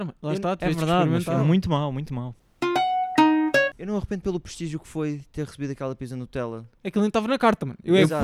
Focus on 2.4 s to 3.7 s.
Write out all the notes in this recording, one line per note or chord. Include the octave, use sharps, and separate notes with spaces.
F4
F#5
D#4
C#5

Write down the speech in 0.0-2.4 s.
Lá Eu- está, É tiveste que verdade, mas experimentar. muito mal, muito mal.